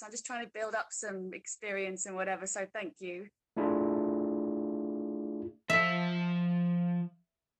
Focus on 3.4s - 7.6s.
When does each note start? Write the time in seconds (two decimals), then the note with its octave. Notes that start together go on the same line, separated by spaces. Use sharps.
3.57 A3 D4 E4 F4 G#4 D5
5.70 F3 E5 A5